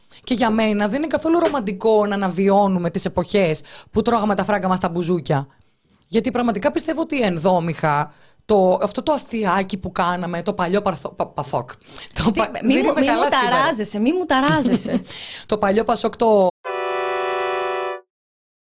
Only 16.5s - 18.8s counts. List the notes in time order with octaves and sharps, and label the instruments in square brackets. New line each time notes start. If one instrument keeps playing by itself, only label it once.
[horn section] F#4 G4 B4 D5 E5